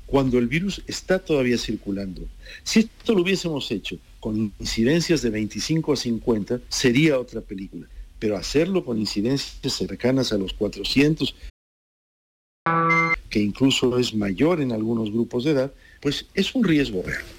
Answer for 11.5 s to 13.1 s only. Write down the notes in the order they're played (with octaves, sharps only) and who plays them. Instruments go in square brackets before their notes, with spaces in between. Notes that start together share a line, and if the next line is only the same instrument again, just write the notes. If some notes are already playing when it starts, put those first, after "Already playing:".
[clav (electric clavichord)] E3
[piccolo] C7